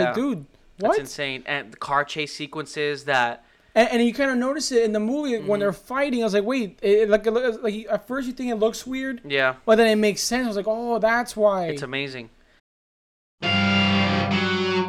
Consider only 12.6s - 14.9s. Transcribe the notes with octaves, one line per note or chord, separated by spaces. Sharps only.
C2 G2 G3 F5
F#3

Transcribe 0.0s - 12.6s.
like, dude, That's insane. And the car chase sequences that And, and you kind of notice it in the movie Mm-hmm. when they're fighting. I was like, wait, it, like, it, like at first you think it looks weird, Yeah, but then it makes sense. I was like, oh, that's why. it's amazing.